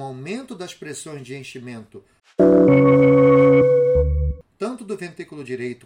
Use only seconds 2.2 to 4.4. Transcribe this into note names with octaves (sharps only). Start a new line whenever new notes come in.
F#3 D4 E4 B4
C#3 C#4 C#6
D2